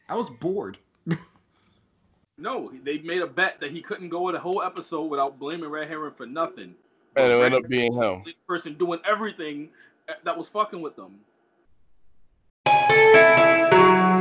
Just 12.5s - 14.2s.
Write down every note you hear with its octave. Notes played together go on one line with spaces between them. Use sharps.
G#5
A4
E4
E4
F#3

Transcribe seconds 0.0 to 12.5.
I was bored. No, they made a bet that he couldn't go the whole episode without blaming Red Herring for nothing. And it ended up being him. Person doing everything that was fucking with them.